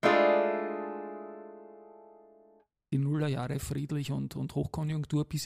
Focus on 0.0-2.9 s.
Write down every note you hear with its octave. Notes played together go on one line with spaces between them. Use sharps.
G#3 A3 D4 E4 F4 G#4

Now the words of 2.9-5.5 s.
die Nullerjahre friedlich und, und Hochkonjunktur, bis